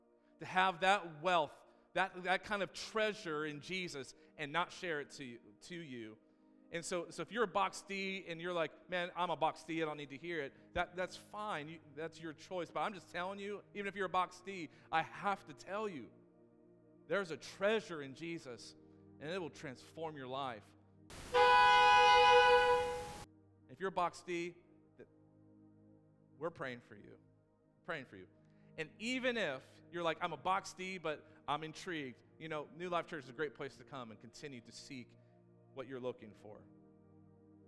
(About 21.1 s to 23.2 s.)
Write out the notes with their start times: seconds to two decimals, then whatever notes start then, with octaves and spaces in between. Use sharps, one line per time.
21.34 G#4 B4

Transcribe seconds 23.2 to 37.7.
If you're a box D, we're praying for you. Praying for you. And even if you're like, I'm a box D, but I'm intrigued, you know, New Life Church is a great place to come and continue to seek what you're looking for.